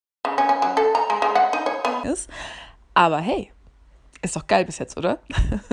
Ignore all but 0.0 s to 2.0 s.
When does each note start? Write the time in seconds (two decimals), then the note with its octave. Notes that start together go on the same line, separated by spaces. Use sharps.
0.25 C#3
0.38 C#4
0.49 C#4
0.62 F#3
0.77 A4
0.95 A#5
1.10 G#3
1.22 G#3
1.35 F#5
1.53 D#4
1.66 C#5
1.85 B3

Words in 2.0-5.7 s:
ist. Aber hey, ist doch geil bis jetzt, oder?